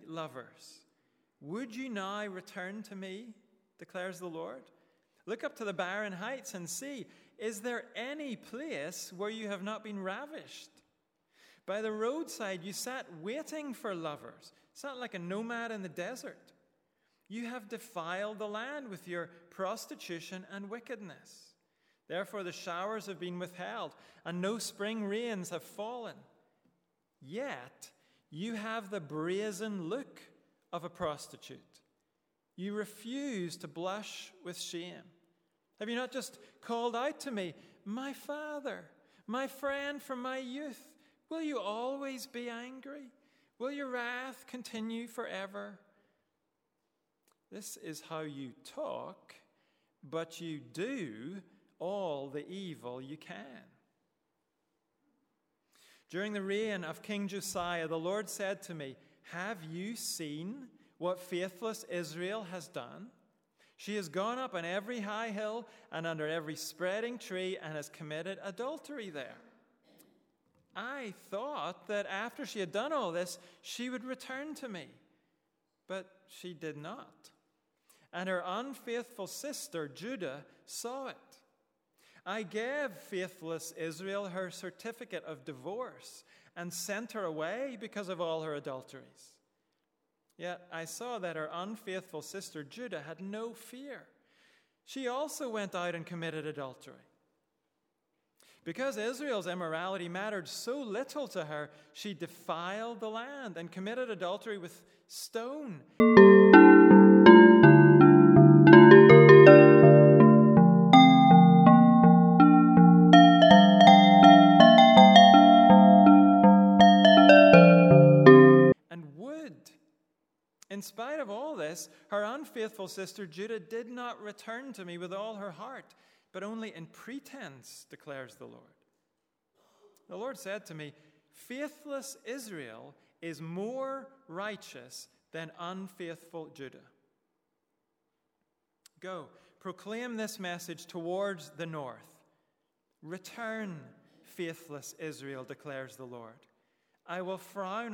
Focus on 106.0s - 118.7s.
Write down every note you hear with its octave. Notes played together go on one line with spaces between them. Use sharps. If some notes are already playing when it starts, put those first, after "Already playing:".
Already playing: A#3 A4
G3 G4
D4 E4
G3
A3 F4
D3 E4
D4
D3
E4
A3 F4
G4
D3 A#4
G4
D4 D5
D3
A3
F3
C4 G5
F3
A#3
F3
D4
F3
D4 F5
E5
G3 F5
F5
G3 G5
D4 F5
A#3 E5
G5
G3 G5
F5
D4
G3
D4
G3
G3 F5
E5
D4
D5
F3 C5
D3
C4 G4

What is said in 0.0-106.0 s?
lovers. Would you now return to me? declares the Lord. Look up to the barren heights and see, is there any place where you have not been ravished? By the roadside, you sat waiting for lovers, sat like a nomad in the desert. You have defiled the land with your prostitution and wickedness. Therefore, the showers have been withheld, and no spring rains have fallen. Yet, you have the brazen look of a prostitute. You refuse to blush with shame. Have you not just called out to me, My father, my friend from my youth? Will you always be angry? Will your wrath continue forever? This is how you talk, but you do all the evil you can. During the reign of King Josiah, the Lord said to me, Have you seen what faithless Israel has done? She has gone up on every high hill and under every spreading tree and has committed adultery there. I thought that after she had done all this, she would return to me. But she did not. And her unfaithful sister, Judah, saw it. I gave faithless Israel her certificate of divorce and sent her away because of all her adulteries. Yet I saw that her unfaithful sister, Judah, had no fear. She also went out and committed adultery. Because Israel's immorality mattered so little to her, she defiled the land and committed adultery with stone